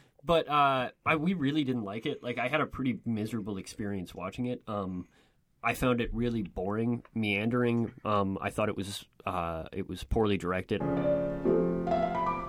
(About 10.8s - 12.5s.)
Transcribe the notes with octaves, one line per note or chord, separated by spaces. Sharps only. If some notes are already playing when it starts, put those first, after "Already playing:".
Already playing: C#3 F3 A3 D4
D5
C3 F3 A3
F5
E5
F5
B5
D6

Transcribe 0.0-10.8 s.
but uh, I, we really didn't like it. Like, I had a pretty miserable experience watching it. Um, I found it really boring, meandering. Um, I thought it was uh, it was poorly directed.